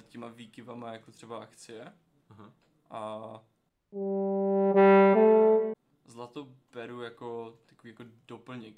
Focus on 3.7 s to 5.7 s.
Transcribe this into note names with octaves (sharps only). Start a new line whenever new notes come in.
G3
G3
A3